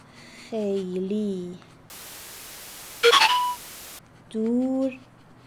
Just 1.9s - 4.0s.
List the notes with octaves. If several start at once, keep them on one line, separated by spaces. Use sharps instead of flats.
A#4
C#6
A5
B5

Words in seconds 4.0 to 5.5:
دور